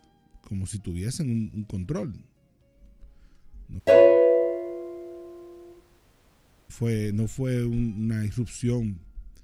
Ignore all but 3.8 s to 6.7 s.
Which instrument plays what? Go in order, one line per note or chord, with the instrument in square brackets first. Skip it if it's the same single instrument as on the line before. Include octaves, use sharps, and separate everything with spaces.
[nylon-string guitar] F4 B4 C#5 E5